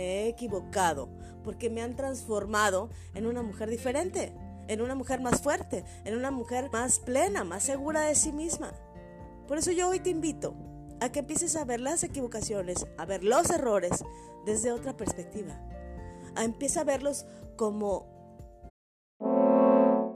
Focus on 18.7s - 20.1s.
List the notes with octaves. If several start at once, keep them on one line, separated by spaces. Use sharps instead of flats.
F#3 A3 B3 C4 C#5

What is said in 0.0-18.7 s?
he equivocado, porque me han transformado en una mujer diferente, en una mujer más fuerte, en una mujer más plena, más segura de sí misma. Por eso yo hoy te invito a que empieces a ver las equivocaciones, a ver los errores desde otra perspectiva. A empieza a verlos como